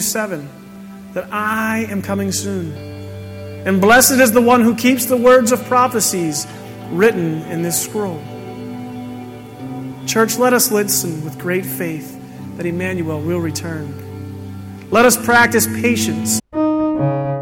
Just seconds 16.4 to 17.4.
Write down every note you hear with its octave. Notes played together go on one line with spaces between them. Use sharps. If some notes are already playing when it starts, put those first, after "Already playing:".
D#4
C#3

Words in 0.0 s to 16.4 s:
7 that I am coming soon. And blessed is the one who keeps the words of prophecies written in this scroll. Church, let us listen with great faith that Emmanuel will return. Let us practice patience